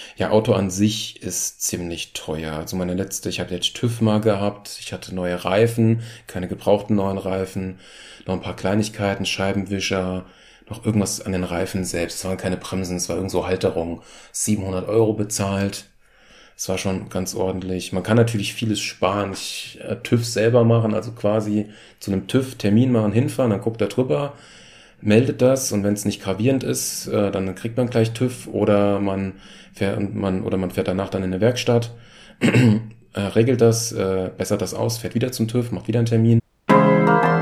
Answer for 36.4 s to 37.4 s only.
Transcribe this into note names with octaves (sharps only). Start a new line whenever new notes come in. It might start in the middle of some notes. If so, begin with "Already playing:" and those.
E2 C#3 G#3 E4 C5
A#3
E2 A5 C6